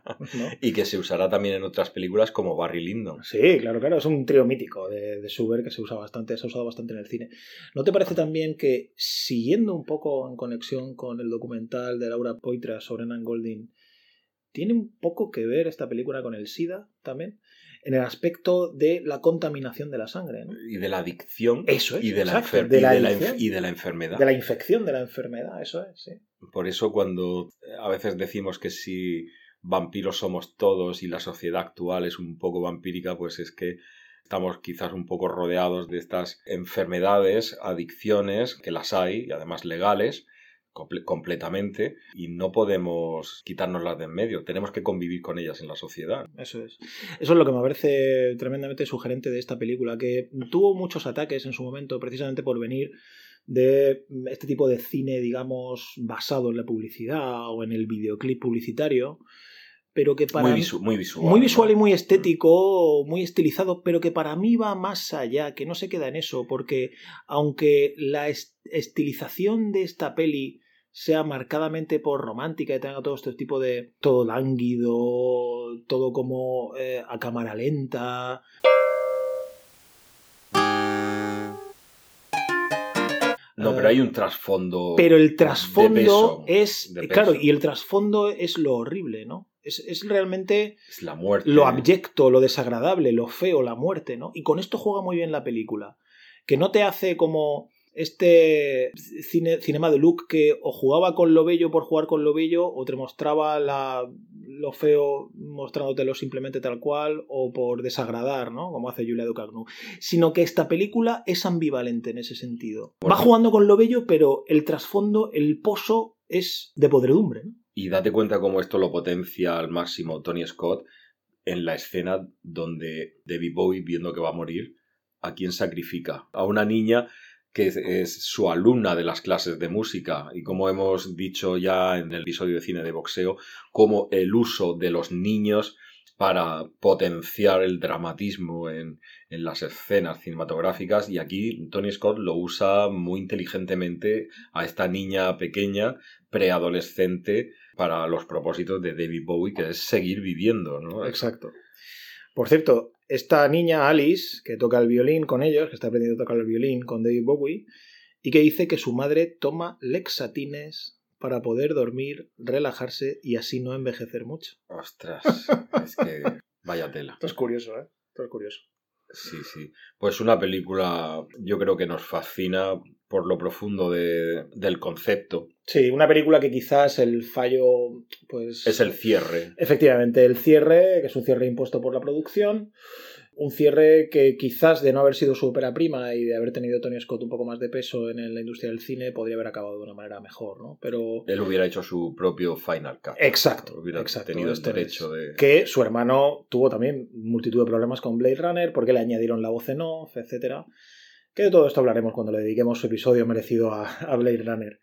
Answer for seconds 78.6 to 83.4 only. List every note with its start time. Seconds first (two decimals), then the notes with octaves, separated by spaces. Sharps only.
78.64 C5 D5 D#5 A#5 D6 C7
80.55 G#2 G4 G#4
82.33 G5 G#5
82.49 F4
82.71 C5 D#5 G#5
82.95 A2 G3 A#3 D4 F4
83.09 C#5 D5
83.21 A#3 D4 A#4 B4 C#5 F5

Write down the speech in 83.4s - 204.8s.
No, pero hay un trasfondo. pero el trasfondo es. Claro, y el trasfondo es lo horrible, ¿no? Es, es realmente Es la muerte. lo abyecto, lo desagradable, lo feo, la muerte, ¿no? Y con esto juega muy bien la película. Que no te hace como este cine, cinema de look que o jugaba con lo bello por jugar con lo bello, o te mostraba la, lo feo mostrándotelo simplemente tal cual, o por desagradar, ¿no? Como hace Julia Ducagnu. Sino que esta película es ambivalente en ese sentido. Va jugando con lo bello, pero el trasfondo, el pozo es de podredumbre, ¿no? Y date cuenta cómo esto lo potencia al máximo Tony Scott en la escena donde David Bowie, viendo que va a morir, ¿a quién sacrifica? A una niña que es, su alumna de las clases de música. Y como hemos dicho ya en el episodio de cine de boxeo, como el uso de los niños para potenciar el dramatismo en, en las escenas cinematográficas y aquí Tony Scott lo usa muy inteligentemente a esta niña pequeña preadolescente para los propósitos de David Bowie, que es seguir viviendo, ¿no? Exacto. Por cierto, esta niña Alice, que toca el violín con ellos, que está aprendiendo a tocar el violín con David Bowie, y que dice que su madre toma lexatines para poder dormir, relajarse y así no envejecer mucho. Ostras, es que vaya tela. Esto es curioso, ¿eh? Esto es curioso. Sí, sí. Pues una película, yo creo que nos fascina por lo profundo de- del concepto. Sí, una película que quizás el fallo, pues... Es el cierre. Efectivamente, el cierre, que es un cierre impuesto por la producción, un cierre que quizás de no haber sido su ópera prima y de haber tenido Tony Scott un poco más de peso en la industria del cine, podría haber acabado de una manera mejor, ¿no? Pero... Él hubiera hecho su propio Final Cut. Exacto, Hubiera exacto, tenido el derecho de... Que su hermano tuvo también multitud de problemas con Blade Runner porque le añadieron la voz en off, etcétera. Que de todo esto hablaremos cuando le dediquemos su episodio merecido a, a Blade Runner.